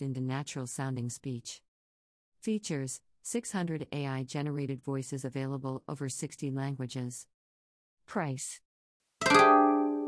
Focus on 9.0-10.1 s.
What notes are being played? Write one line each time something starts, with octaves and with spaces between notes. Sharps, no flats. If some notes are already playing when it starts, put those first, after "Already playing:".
D4 G4 G#4 C5 E5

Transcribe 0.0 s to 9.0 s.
into natural sounding speech. Features 600 AI generated voices available over 60 languages. Price